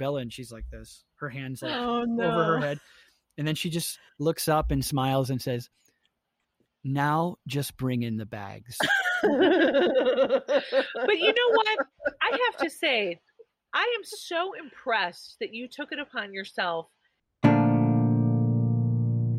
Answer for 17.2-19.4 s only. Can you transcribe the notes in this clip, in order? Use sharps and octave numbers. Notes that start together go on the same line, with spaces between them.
A#2 D3 F3 A3 D4 F4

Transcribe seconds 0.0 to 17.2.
Bella and she's like this. Her hands like oh no. over her head. And then she just looks up and smiles and says, Now just bring in the bags. But you know what? I have to say, I am so impressed that you took it upon yourself